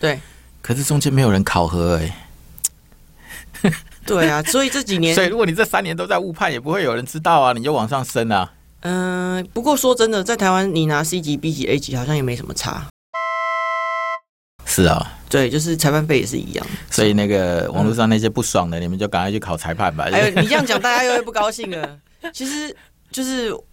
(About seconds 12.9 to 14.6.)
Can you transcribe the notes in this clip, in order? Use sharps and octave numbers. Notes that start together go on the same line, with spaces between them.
E5 C6